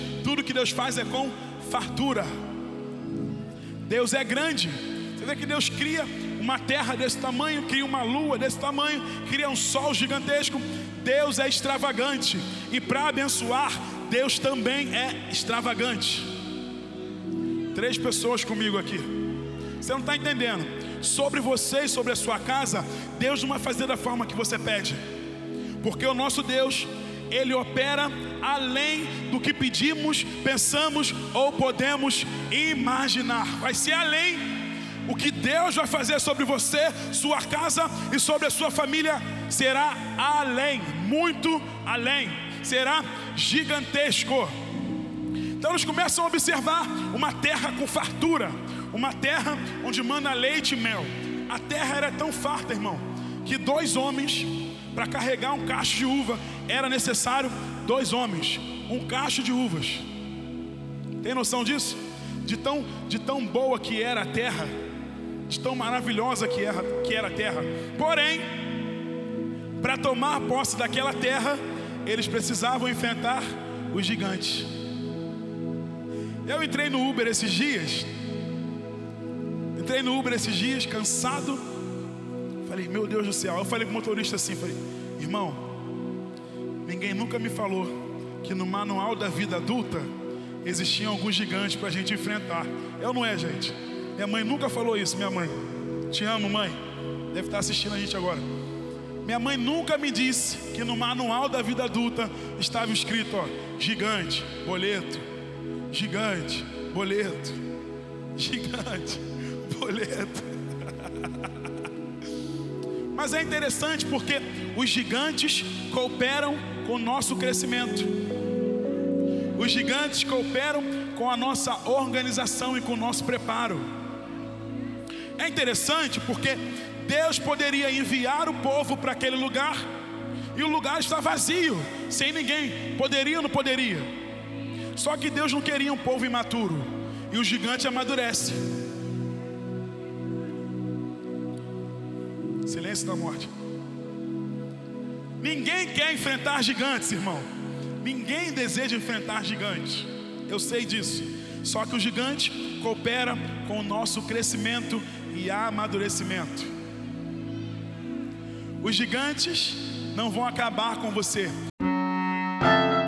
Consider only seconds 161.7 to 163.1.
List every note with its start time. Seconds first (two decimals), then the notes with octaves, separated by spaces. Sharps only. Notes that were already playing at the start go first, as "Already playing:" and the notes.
161.80 F#3 C#4
162.61 F2 C#3 A4 E5 F5 A5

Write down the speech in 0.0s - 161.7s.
Tudo que Deus faz é com fartura. Deus é grande. Você vê que Deus cria uma terra desse tamanho, cria uma lua desse tamanho, cria um sol gigantesco. Deus é extravagante e para abençoar, Deus também é extravagante. Três pessoas comigo aqui. Você não está entendendo. Sobre você e sobre a sua casa, Deus não vai fazer da forma que você pede. Porque o nosso Deus, Ele opera além do que pedimos, pensamos ou podemos imaginar. Vai ser além. O que Deus vai fazer sobre você, sua casa e sobre a sua família será além, muito além, será gigantesco. Então eles começam a observar uma terra com fartura, uma terra onde manda leite e mel. A terra era tão farta, irmão, que dois homens, para carregar um cacho de uva, era necessário dois homens, um cacho de uvas. Tem noção disso? De tão, de tão boa que era a terra, de tão maravilhosa que era, que era a terra. Porém, para tomar posse daquela terra, eles precisavam enfrentar os gigantes. Eu entrei no Uber esses dias. Entrei no Uber esses dias, cansado. Falei, meu Deus do céu. Eu falei com o motorista assim: falei, irmão, ninguém nunca me falou que no manual da vida adulta existiam alguns gigantes para a gente enfrentar. Eu não é, gente. Minha mãe nunca falou isso, minha mãe. Te amo, mãe. Deve estar assistindo a gente agora. Minha mãe nunca me disse que no manual da vida adulta estava escrito, ó, gigante, boleto, Gigante, boleto. Gigante, boleto. Mas é interessante porque os gigantes cooperam com o nosso crescimento. Os gigantes cooperam com a nossa organização e com o nosso preparo. É interessante porque Deus poderia enviar o povo para aquele lugar e o lugar está vazio, sem ninguém. Poderia ou não poderia? Só que Deus não queria um povo imaturo. E o gigante amadurece. Silêncio da morte. Ninguém quer enfrentar gigantes, irmão. Ninguém deseja enfrentar gigantes. Eu sei disso. Só que o gigante coopera com o nosso crescimento e amadurecimento. Os gigantes não vão acabar com você.